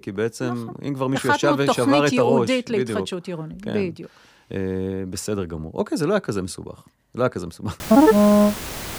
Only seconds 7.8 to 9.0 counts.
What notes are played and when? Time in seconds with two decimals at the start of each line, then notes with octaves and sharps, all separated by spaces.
7.91 A3
7.96 C#4
8.01 D#4
8.06 A4
8.12 G#3